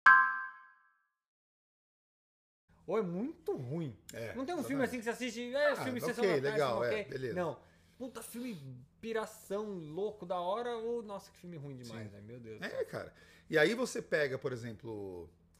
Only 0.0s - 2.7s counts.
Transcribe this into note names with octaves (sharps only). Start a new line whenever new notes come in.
C6 D6 E6 G6 G#6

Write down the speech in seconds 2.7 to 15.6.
ou é muito ruim. É, não tem um exatamente. filme assim que você assiste, é, Ah, filme ok, Sessão da Tarde, legal, ok. é, beleza. Não. Puta filme piração, louco, da hora, ou nossa, que filme ruim demais, né? Meu Deus. É, cara. E aí você pega, por exemplo,